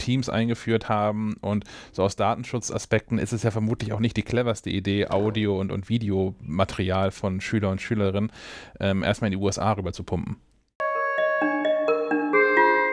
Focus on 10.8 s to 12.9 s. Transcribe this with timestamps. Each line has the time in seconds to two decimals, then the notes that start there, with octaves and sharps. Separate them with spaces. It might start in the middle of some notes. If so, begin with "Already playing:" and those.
Already playing: C#5 D#5
10.95 A#4
11.18 D#5
11.42 D4
11.65 D#5
11.88 A#4
12.11 D4
12.33 G#4 C5
12.57 F4